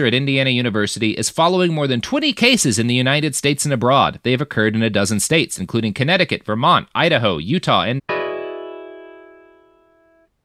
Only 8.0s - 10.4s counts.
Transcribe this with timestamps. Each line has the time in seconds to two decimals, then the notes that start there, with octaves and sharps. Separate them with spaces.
8.09 E4 F#4 G#4 B4 D5 D#5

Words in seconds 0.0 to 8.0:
at Indiana University, is following more than 20 cases in the United States and abroad. They have occurred in a dozen states, including Connecticut, Vermont, Idaho, Utah, and